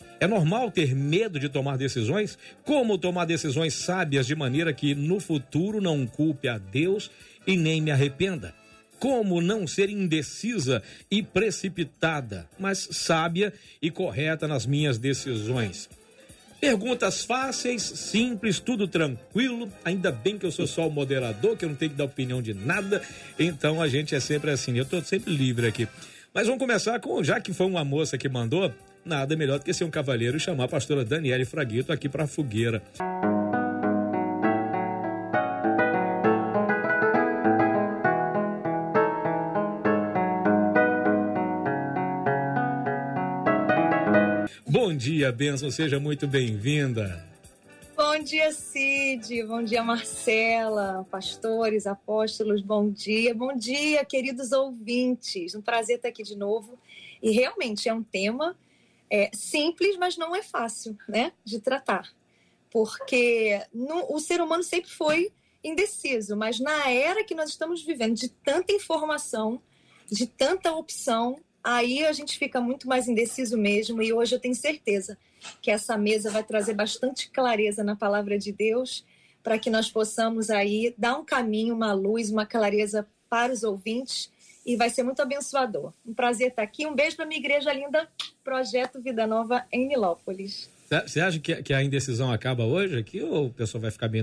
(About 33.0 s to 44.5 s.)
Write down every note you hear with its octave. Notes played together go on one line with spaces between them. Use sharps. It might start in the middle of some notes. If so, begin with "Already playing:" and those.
Already playing: F#3 C#5 E5
G#2
B3
G#2
F#3
A2 C#5 E5
F#3
E4
C#4 D#5 F#5
A2
B4 D#5
F#3
A2 A4 C#5
G#3
G#4 B4
E4
B4
A4
B3 E4 G#4
A2
E4 G#4
G#3
E3 F#4
G#3
E3
D#4 A4 C#5
E3
G#3
G#2 A4 C#5
F#3
G#2
B3 B4 D#5
G#2
F#3
C#3
F#3
C#3
B3
C#3
F#3
G#2 C#5 E5
D#5 F#5
E3
C#5 E5
G#2
B4 D#5